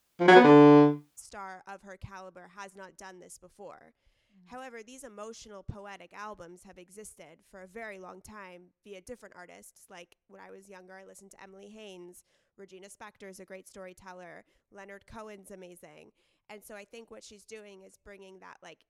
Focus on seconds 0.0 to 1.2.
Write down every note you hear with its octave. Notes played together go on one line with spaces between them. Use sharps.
F3
F#3
B3
D3